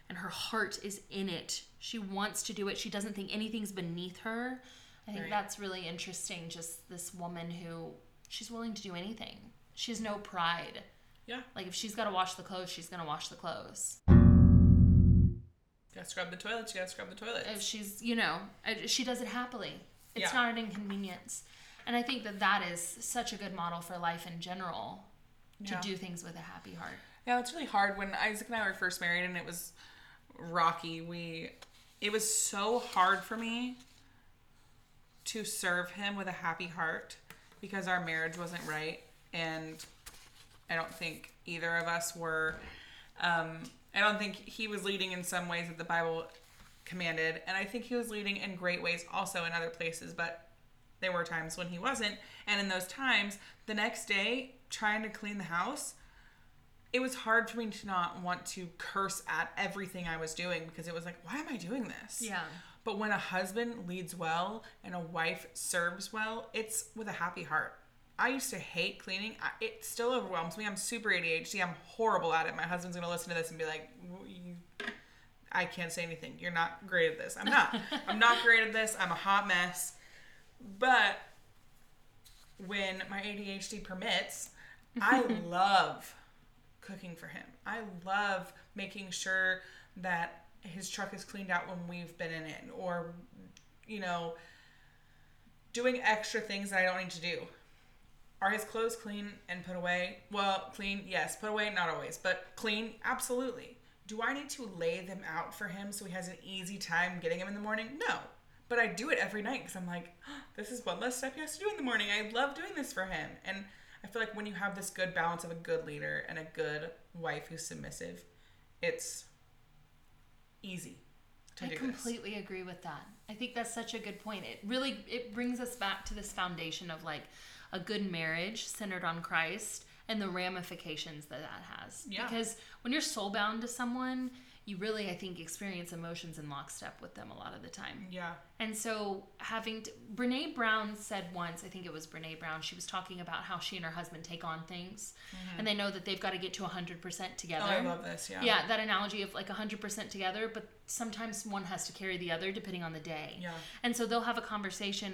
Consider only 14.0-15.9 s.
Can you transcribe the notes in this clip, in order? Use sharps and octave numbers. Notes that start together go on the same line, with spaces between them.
F1 B1 F2 A#2